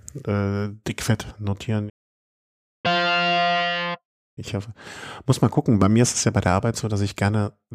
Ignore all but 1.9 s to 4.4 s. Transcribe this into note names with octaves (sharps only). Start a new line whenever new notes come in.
C5 F5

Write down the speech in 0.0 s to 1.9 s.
äh, äh, dickfett notieren.